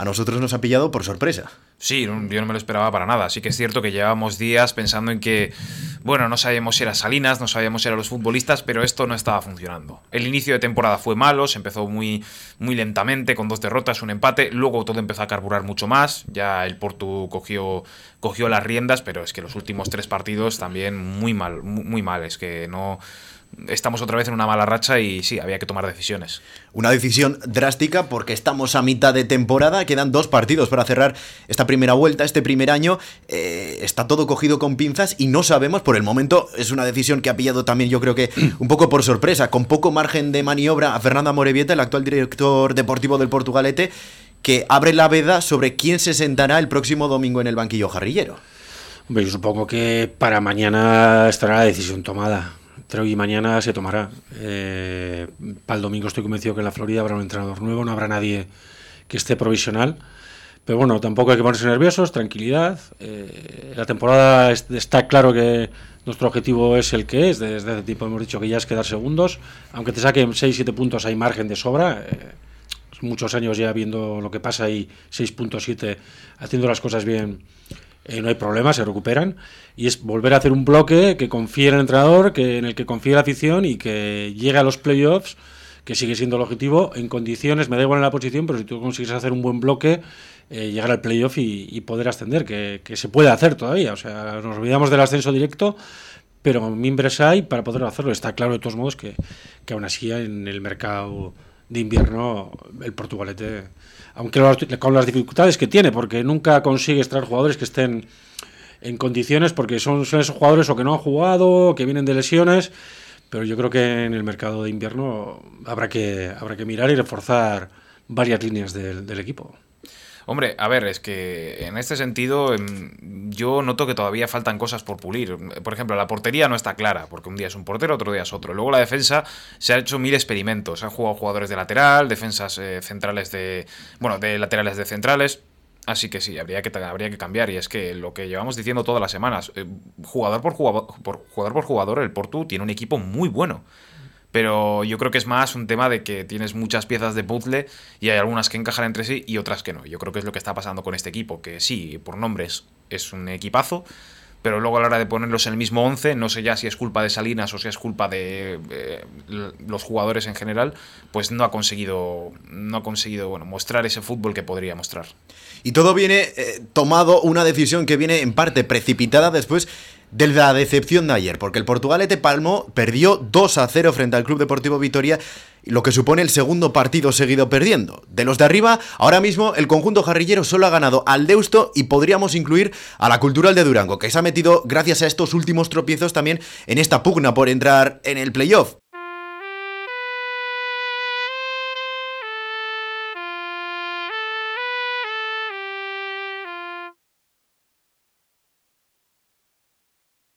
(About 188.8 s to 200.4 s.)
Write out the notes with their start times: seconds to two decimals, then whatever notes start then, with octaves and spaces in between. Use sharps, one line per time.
188.94 F4
189.40 G4
189.87 B4
191.28 C5
191.75 C5
192.22 A4
193.15 F4
194.10 A4
194.57 B4
195.04 A4
195.50 G4
196.45 F4